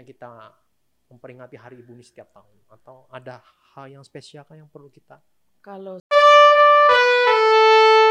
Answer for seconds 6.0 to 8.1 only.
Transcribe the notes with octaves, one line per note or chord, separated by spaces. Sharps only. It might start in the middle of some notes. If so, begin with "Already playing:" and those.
D5
D5
B4
A4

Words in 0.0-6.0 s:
kita memperingati Hari Ibu ini setiap tahun? Atau ada hal yang spesial yang perlu kita? Kalau